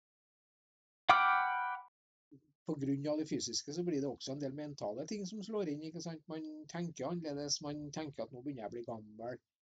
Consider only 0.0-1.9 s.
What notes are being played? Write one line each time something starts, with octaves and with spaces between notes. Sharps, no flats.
F#5 G5 B5 D6 F6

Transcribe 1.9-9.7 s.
Pga. det fysiske så blir det også en del mentale ting som slår inn. ikke sant? Man tenker annerledes, man tenker at nå begynner jeg å bli gammel,